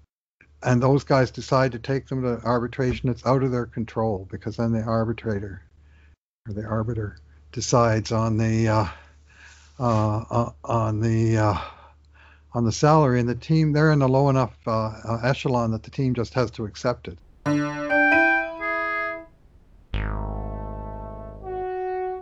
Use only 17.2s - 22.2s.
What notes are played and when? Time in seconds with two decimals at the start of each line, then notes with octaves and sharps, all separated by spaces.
17.46 D3
17.90 D4 G5
18.11 E4 D#7
18.61 G#4
19.93 G#1 A3
21.43 F#4